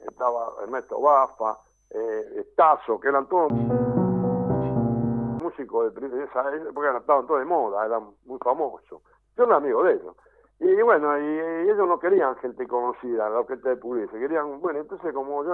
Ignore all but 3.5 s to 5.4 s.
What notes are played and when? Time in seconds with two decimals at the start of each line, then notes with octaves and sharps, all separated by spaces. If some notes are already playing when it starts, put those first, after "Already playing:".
Already playing: C2 A#2
3.70 B3
3.97 F#3
4.23 B3
4.49 C2
4.76 A#2
5.03 A#2